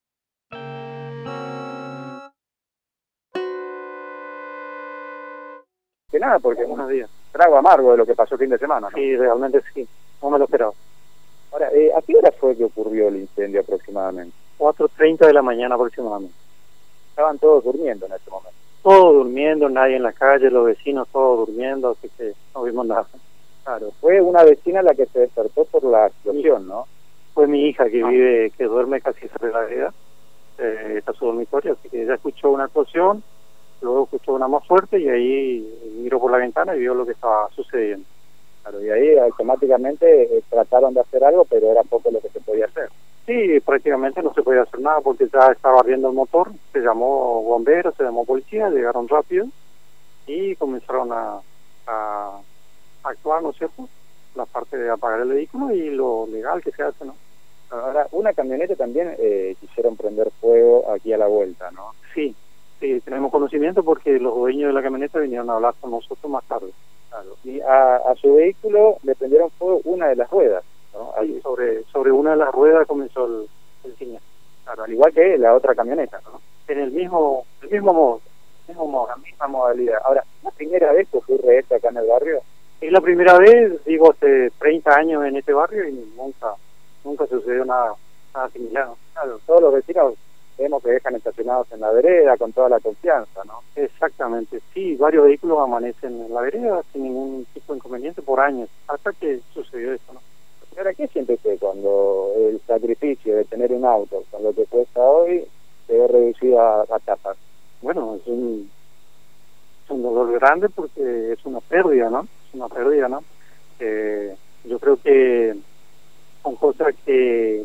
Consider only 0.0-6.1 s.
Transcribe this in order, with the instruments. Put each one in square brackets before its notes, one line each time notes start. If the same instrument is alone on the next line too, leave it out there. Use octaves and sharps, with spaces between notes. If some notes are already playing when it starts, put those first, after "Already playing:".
[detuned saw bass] C#3 [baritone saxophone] A#3 [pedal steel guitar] E5 G5
[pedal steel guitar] C4 F#4 [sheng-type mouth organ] C#4 E6
[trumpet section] D4 B4 C5 [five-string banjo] F#4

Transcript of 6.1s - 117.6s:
que nada, porque buenos días. Trago amargo de lo que pasó el fin de semana. Sí, realmente sí. No me lo esperaba. Ahora, eh, ¿a qué hora fue que ocurrió el incendio aproximadamente? 4.30 de la mañana aproximadamente. Estaban todos durmiendo en ese momento. Todos durmiendo, nadie en la calle, los vecinos todos durmiendo, así que no vimos nada. Claro, fue una vecina la que se despertó por la explosión, ¿no? Fue mi hija que ah. vive, que duerme casi sobre la vida eh, está su dormitorio, así que ella escuchó una explosión, luego escuchó una más fuerte y ahí miró por la ventana y vio lo que estaba sucediendo. Claro, y ahí automáticamente eh, trataron de hacer algo, pero era poco lo que se podía hacer. Sí, prácticamente no se podía hacer nada porque ya estaba ardiendo el motor, se llamó bomberos, se llamó policía, llegaron rápido y comenzaron a, a actuar, ¿no es cierto? La parte de apagar el vehículo y lo legal que se hace, ¿no? Ahora, una camioneta también eh, quisieron prender fuego aquí a la vuelta, ¿no? Sí, sí, tenemos conocimiento porque los dueños de la camioneta vinieron a hablar con nosotros más tarde. Claro. Y a, su vehículo le prendieron fuego una de las ruedas, ¿no? Ahí. sobre, sobre una de las ruedas comenzó el, el Claro, al igual que la otra camioneta, ¿no? En el mismo, el mismo modo. mismo modo, la misma modalidad. Ahora, ¿la primera vez que ocurre esto acá en el barrio? Es la primera vez, digo, hace 30 años en este barrio y nunca nunca sucedió nada, nada similar. Claro, todos los vecinos vemos que dejan estacionados en la vereda con toda la confianza, ¿no? Exactamente, sí, varios vehículos amanecen en la vereda sin ningún tipo de inconveniente por años, hasta que sucedió eso, ¿no? ahora, ¿qué siente usted cuando el sacrificio de tener un auto, con lo que cuesta hoy, se ve reducido a, tapas? Bueno, es un, es un dolor grande porque es una pérdida, ¿no? Es una pérdida, ¿no? Eh, yo creo que son cosas que